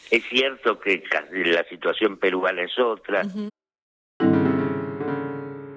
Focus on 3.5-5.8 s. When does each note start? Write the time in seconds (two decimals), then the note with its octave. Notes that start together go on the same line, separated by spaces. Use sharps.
4.20 G#2 D3 D#3 G3 C4 E4
4.33 C#3
4.45 C3
4.59 C#3
5.00 D3
5.08 C#3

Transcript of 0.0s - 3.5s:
Es cierto que la situación peruana es otra.